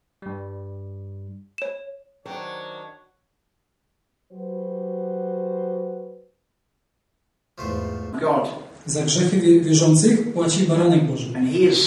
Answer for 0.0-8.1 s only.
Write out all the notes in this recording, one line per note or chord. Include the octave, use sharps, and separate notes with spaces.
G2 G3
C#5 E7
D#3 F#3 D4 C5 C#5 G5
F#3 F#4 G4 B4 C5
E2 G#2 F3 A3 C5